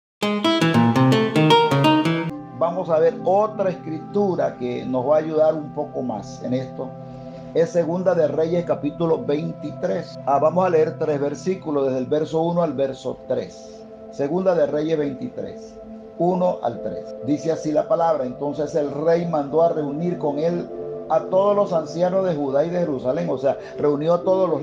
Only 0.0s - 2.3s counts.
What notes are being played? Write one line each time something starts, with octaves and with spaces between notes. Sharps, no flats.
G#3
E4
E3
A#2
C3
A3
D#3
A#4
C#3
D#4
E3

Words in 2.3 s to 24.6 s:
vamos a ver otra escritura que nos va a ayudar un poco más en esto. Es segunda de Reyes capítulo 23. Ah, vamos a leer tres versículos desde el verso 1 al verso 3. Segunda de Reyes 23. 1 al 3. Dice así la palabra. Entonces el rey mandó a reunir con él a todos los ancianos de Judá y de Jerusalén, o sea, reunió a todos los